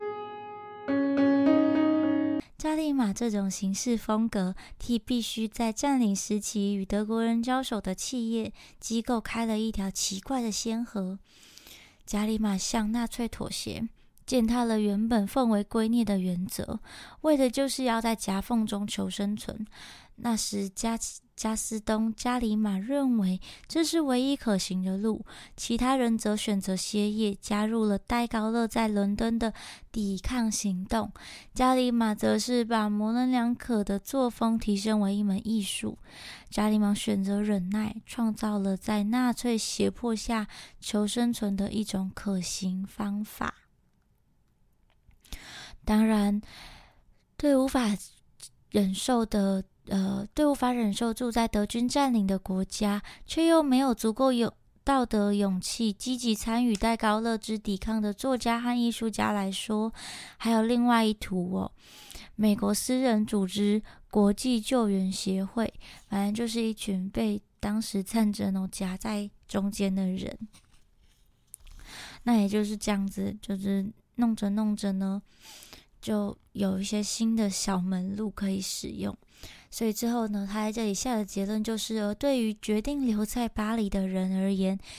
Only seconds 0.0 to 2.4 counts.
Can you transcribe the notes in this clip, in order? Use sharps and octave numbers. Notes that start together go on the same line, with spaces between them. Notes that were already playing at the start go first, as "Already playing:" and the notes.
Already playing: G#4
C#4
C#4
D#4
D#4
C#4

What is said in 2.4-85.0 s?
：“加利马这种行事风格，替必须在占领时期与德国人交手的企业机构开了一条奇怪的先河。加利马向纳粹妥协，践踏了原本奉为圭臬的原则，为的就是要在夹缝中求生存。那时加加斯东加里马认为这是唯一可行的路，其他人则选择歇业，加入了戴高乐在伦敦的抵抗行动。加里马则是把模棱两可的作风提升为一门艺术。加里马选择忍耐，创造了在纳粹胁迫下求生存的一种可行方法。当然，对无法忍受的。呃，对无法忍受住在德军占领的国家，却又没有足够有道德勇气积极参与戴高乐之抵抗的作家和艺术家来说，还有另外一图哦。美国私人组织国际救援协会，反正就是一群被当时战争哦夹在中间的人。那也就是这样子，就是弄着弄着呢。就有一些新的小门路可以使用，所以之后呢，他在这里下的结论就是：而对于决定留在巴黎的人而言，